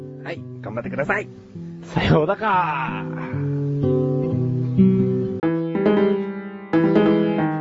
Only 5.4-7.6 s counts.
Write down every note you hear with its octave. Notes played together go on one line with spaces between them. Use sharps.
E3
G3
G#3
G3
E3
G3
G#3
E3
D#3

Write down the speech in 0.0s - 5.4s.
はい、頑張ってください。さようだか